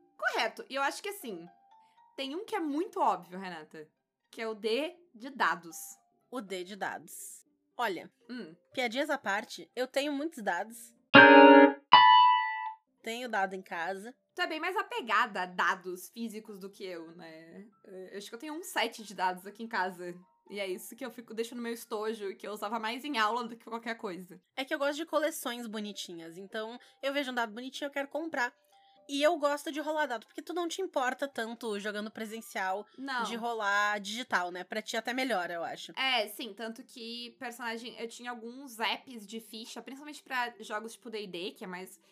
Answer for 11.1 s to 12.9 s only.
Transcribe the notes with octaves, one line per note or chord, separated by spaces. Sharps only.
C#4 D4 G#4 A#4 G6
A5 B5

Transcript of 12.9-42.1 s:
Tenho dado em casa. Tu é bem mais apegada a dados físicos do que eu, né? Eu acho que eu tenho um set de dados aqui em casa. E é isso que eu fico deixo no meu estojo e que eu usava mais em aula do que qualquer coisa. É que eu gosto de coleções bonitinhas, então eu vejo um dado bonitinho, eu quero comprar. E eu gosto de rolar dado, porque tu não te importa tanto jogando presencial Não. de rolar digital, né? Pra ti até melhor, eu acho. É, sim, tanto que personagem. Eu tinha alguns apps de ficha, principalmente pra jogos tipo DD, que é mais.